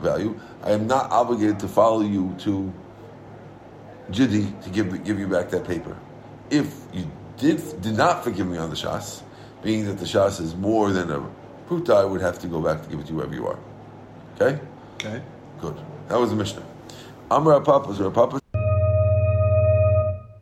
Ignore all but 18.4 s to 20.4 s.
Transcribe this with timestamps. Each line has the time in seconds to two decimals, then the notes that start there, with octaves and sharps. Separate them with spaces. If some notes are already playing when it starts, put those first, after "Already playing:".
18.54 F#2 A2 D#5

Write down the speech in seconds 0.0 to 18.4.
value, I am not obligated to follow you to Jiddi to give give you back that paper. If you did did not forgive me on the shas, being that the shas is more than a pruta, I would have to go back to give it to you wherever you are. Okay. Okay. Good. That was the Mishnah. Amar Papa, so Papa